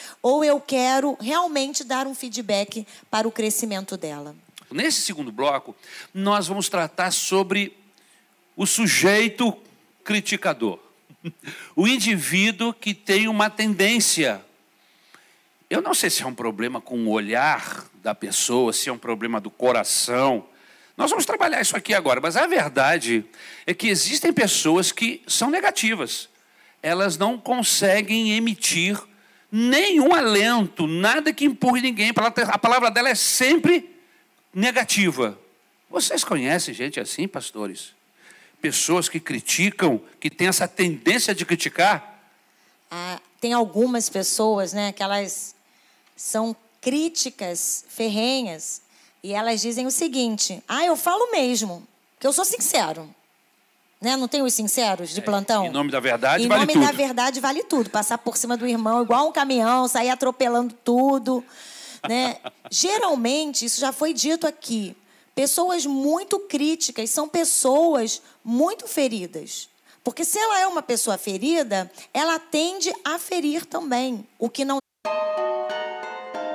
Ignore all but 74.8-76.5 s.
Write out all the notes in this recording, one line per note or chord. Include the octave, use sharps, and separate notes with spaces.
D#5 A5 C6
F#4
A4 F#5 A#5
C5
D#4 F5 A5